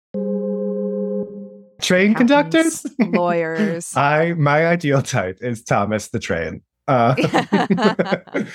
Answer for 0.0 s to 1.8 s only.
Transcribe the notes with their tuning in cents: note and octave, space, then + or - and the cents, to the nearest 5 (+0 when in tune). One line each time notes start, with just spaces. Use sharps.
G3 +5 G#4 +0 C5 +0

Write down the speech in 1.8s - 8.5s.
train accountants, conductor lawyers? I my ideal type is Thomas the Train. Uh,